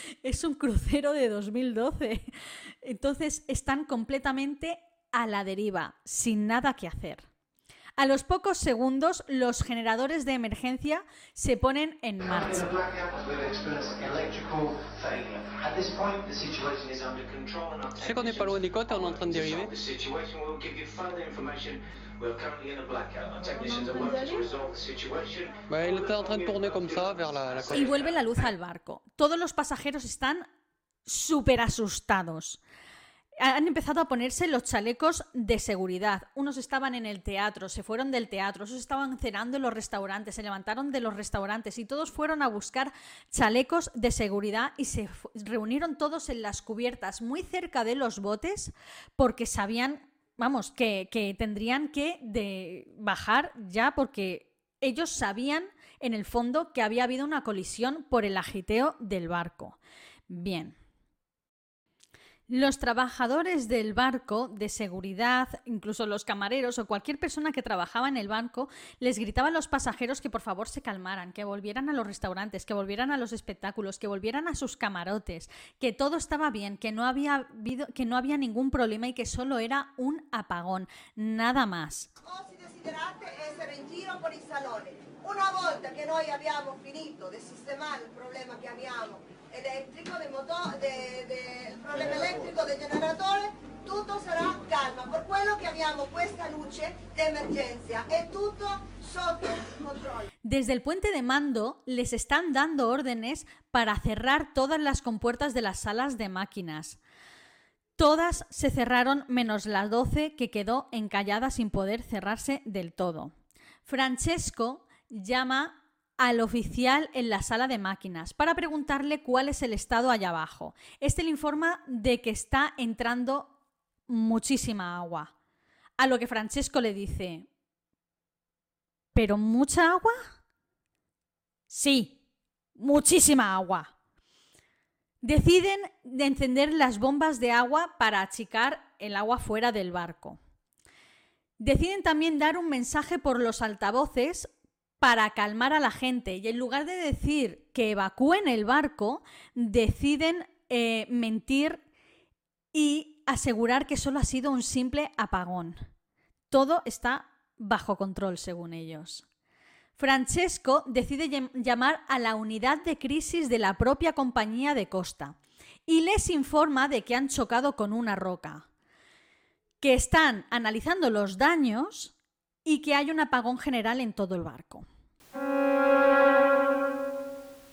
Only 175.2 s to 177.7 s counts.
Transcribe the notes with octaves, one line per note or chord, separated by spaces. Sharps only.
C4 C#4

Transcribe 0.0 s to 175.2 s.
es un crucero de 2012. Entonces están completamente a la deriva, sin nada que hacer. A los pocos segundos, los generadores de emergencia se ponen en marcha. Sé qu'on n'est pas loin des côtes, on est en train de dériver. Bah, il était en train de tourner comme ça vers la, la côte. Y vuelve la luz al barco. Todos los pasajeros están súper asustados han empezado a ponerse los chalecos de seguridad. Unos estaban en el teatro, se fueron del teatro, otros estaban cenando en los restaurantes, se levantaron de los restaurantes y todos fueron a buscar chalecos de seguridad y se reunieron todos en las cubiertas muy cerca de los botes porque sabían, vamos, que, que tendrían que de bajar ya porque ellos sabían en el fondo que había habido una colisión por el agiteo del barco. Bien. Los trabajadores del barco de seguridad, incluso los camareros o cualquier persona que trabajaba en el banco, les gritaban a los pasajeros que por favor se calmaran, que volvieran a los restaurantes, que volvieran a los espectáculos, que volvieran a sus camarotes, que todo estaba bien, que no había, habido, que no había ningún problema y que solo era un apagón, nada más. De, il problema elettrico del generatore, tutto sarà calma. Per quello che abbiamo questa luce di emergenza. È tutto sotto controllo. Desde el puente de mando les están dando órdenes para cerrar todas las compuertas de las salas de máquinas. Todas se cerraron menos las 12 que quedó encallada sin poder cerrarse del todo. Francesco llama al oficial en la sala de máquinas para preguntarle cuál es el estado allá abajo. Este le informa de que está entrando muchísima agua. A lo que Francesco le dice, ¿pero mucha agua? Sí, muchísima agua. Deciden de encender las bombas de agua para achicar el agua fuera del barco. Deciden también dar un mensaje por los altavoces para calmar a la gente y en lugar de decir que evacúen el barco, deciden eh, mentir y asegurar que solo ha sido un simple apagón. Todo está bajo control, según ellos. Francesco decide llamar a la unidad de crisis de la propia compañía de costa y les informa de que han chocado con una roca, que están analizando los daños y que hay un apagón general en todo el barco.